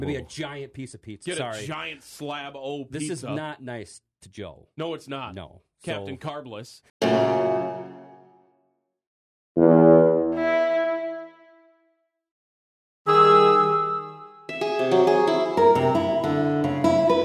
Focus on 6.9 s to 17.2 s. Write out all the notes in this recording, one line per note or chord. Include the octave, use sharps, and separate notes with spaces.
F#2 A#2 C#3
E2
E4
D#3 G3 G#4 E6
E5
G#4
C3
F#3
G#4
E4
A#4
C3
E4
D3
C#3
E4
B4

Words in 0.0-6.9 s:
Maybe a giant piece of pizza. Get Sorry, a giant slab of pizza. this is not nice to Joe. No, it's not. No. Captain So- Carbless.